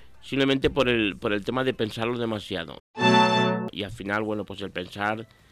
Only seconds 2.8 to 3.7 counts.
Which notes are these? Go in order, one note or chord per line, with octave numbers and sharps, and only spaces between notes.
B2 F#3 A3 A5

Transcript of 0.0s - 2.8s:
simplemente por el, por el tema de pensarlo demasiado.